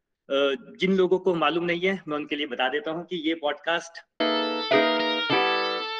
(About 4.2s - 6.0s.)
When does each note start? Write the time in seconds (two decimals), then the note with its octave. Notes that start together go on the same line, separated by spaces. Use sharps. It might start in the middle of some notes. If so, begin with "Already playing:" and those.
Already playing: A#3 D#4 G#4 A4 B4 E5
4.71 A#3 D#4 G#4 A#4 B4 E5
5.00 A#4
5.30 D3 G3 B3 E4 G4 A4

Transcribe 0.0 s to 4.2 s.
जिन लोगों को मालूम नहीं है, मैं उनके लिए बता देता हूँ कि ये पॉडकास्ट